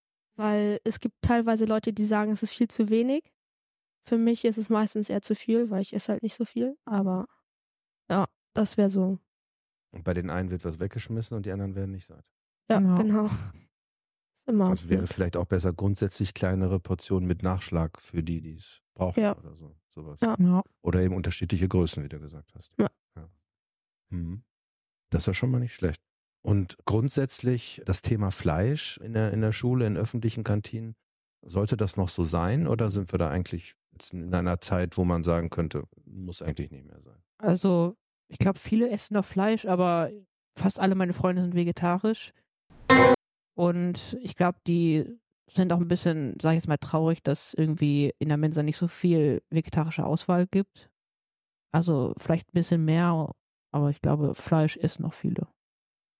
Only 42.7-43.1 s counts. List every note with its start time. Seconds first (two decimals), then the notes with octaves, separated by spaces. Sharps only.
42.90 C4
42.97 B2